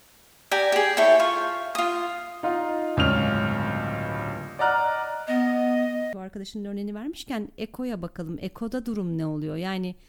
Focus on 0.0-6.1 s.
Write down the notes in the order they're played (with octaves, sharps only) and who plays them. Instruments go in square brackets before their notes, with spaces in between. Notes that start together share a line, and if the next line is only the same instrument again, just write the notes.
[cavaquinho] G4 D5 G#5 A#5
G4 G#4
E4 A4 C#5 G5
F4 C#6
F4 D#6
[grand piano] D#4 F4 F5
D1 C#2 G2 C#4 F6 F7
D5 D#5 F#5 A#5 F6 F#6
[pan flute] B3 [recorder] D#5